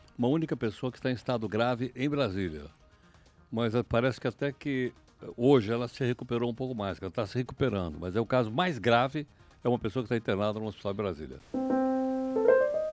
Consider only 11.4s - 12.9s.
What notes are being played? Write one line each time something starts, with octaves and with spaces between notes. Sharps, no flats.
C4
C4
A4
A#4
C5
D5
D#5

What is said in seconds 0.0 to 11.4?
uma única pessoa que está em estado grave em Brasília. Mas eh, parece que até que Hoje ela se recuperou um pouco mais, ela está se recuperando, mas é o caso mais grave é uma pessoa que está internada no Hospital de Brasília.